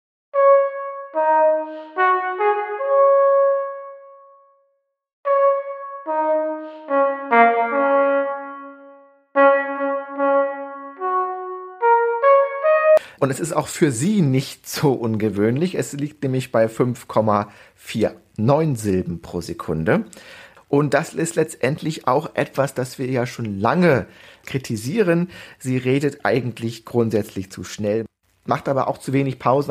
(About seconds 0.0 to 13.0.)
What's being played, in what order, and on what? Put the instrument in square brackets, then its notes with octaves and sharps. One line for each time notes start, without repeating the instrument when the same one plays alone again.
[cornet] C#5
D#4
F#4
G#4
C#5
C#5
D#4
C#4
A#3
C#4
C#4
C#4
C#4
F#4
A#4
C#5
D#5